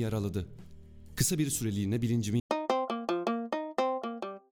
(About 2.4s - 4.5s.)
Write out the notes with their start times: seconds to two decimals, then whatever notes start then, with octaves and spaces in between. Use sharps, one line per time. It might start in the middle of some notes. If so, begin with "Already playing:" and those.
2.51 D#4
2.70 C4
2.90 A#3
3.09 F3
3.27 A#3
3.52 D#4
3.78 C4
4.03 A#3
4.22 G3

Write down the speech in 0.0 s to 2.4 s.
yaraladı. Kısa bir süreliğine bilincimi